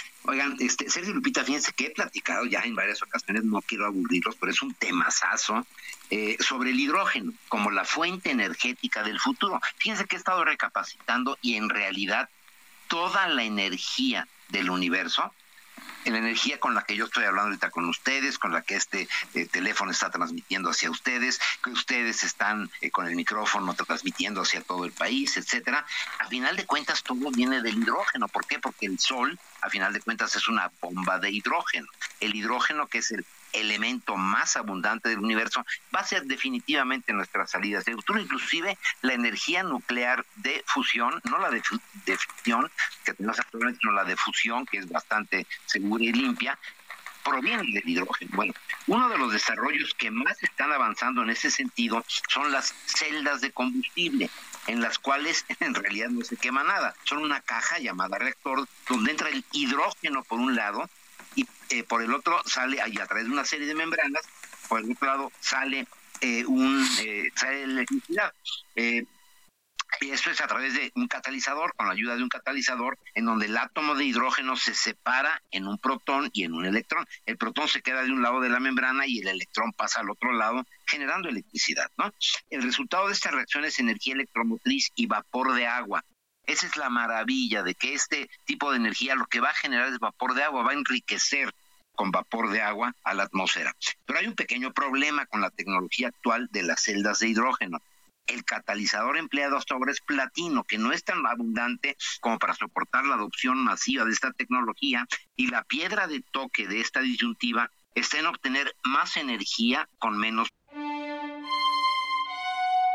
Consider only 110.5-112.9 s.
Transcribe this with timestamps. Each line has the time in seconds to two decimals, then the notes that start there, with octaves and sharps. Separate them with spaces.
110.73 D4
111.47 C6
112.30 F#5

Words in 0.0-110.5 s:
Oigan, este, Sergio Lupita, fíjense que he platicado ya en varias ocasiones, no quiero aburrirlos, pero es un temazazo eh, sobre el hidrógeno como la fuente energética del futuro. Fíjense que he estado recapacitando y en realidad toda la energía del universo, la energía con la que yo estoy hablando ahorita con ustedes, con la que este eh, teléfono está transmitiendo hacia ustedes, que ustedes están eh, con el micrófono transmitiendo hacia todo el país, etcétera. A final de cuentas todo viene del hidrógeno. ¿Por qué? Porque el sol, a final de cuentas, es una bomba de hidrógeno. El hidrógeno, que es el elemento más abundante del universo, va a ser definitivamente nuestra salida de futuro, inclusive la energía nuclear de fusión, no la de, fu- de fisión que tenemos actualmente, sino la de fusión, que es bastante segura y limpia, proviene del hidrógeno. Bueno, uno de los desarrollos que más están avanzando en ese sentido son las celdas de combustible en las cuales en realidad no se quema nada. Son una caja llamada reactor donde entra el hidrógeno por un lado y eh, por el otro sale ahí a través de una serie de membranas, por el otro lado sale eh, un eh, sale electricidad. Eh, y esto es a través de un catalizador, con la ayuda de un catalizador, en donde el átomo de hidrógeno se separa en un protón y en un electrón. El protón se queda de un lado de la membrana y el electrón pasa al otro lado, generando electricidad. ¿no? El resultado de esta reacción es energía electromotriz y vapor de agua. Esa es la maravilla de que este tipo de energía lo que va a generar es vapor de agua, va a enriquecer con vapor de agua a la atmósfera. Pero hay un pequeño problema con la tecnología actual de las celdas de hidrógeno. el catalizador empleado hasta ahora es platino, que no es tan abundante como para soportar la adopción masiva de esta tecnología, y la piedra de toque de esta disyuntiva está en obtener más energía con menos